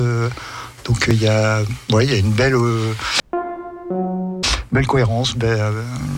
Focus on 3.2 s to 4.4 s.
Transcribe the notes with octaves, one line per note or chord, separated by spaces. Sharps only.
F4
F#3